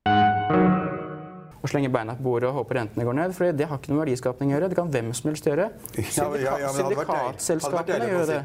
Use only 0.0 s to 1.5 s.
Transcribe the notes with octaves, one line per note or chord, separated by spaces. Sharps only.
G#2 F#5
D#3 F#3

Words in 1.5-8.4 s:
Og slenge beina på bordet og håpe rentene går ned, for det har ikke noe verdiskapning å gjøre. Det kan hvem som helst gjøre. Syndikatselskapene gjør det.